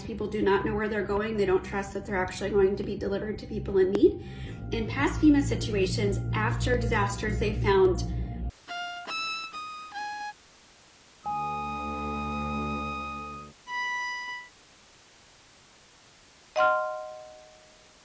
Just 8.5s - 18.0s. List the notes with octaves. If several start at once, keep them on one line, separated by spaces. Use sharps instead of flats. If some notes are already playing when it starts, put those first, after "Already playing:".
F5
E6
D#6
G#5
D2 G#5 D#6
B5
D#5 F#5 C6 F6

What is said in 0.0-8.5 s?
People do not know where they're going. They don't trust that they're actually going to be delivered to people in need. In past FEMA situations, after disasters, they found